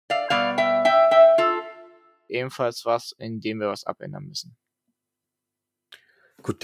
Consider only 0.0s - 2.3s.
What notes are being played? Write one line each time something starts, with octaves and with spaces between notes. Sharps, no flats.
D5 F5
B2 G3 B3 D5 F5
E5 G5
E5 G5
E5 G5
F4 A4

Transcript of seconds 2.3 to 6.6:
ebenfalls was, in dem wir was abändern müssen. Gut,